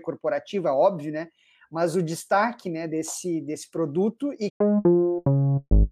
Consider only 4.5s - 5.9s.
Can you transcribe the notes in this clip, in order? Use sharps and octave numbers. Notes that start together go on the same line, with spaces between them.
G#3
F3
C#3
G#1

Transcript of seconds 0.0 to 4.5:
corporativa, óbvio, né? Mas o destaque, né? Desse, desse produto e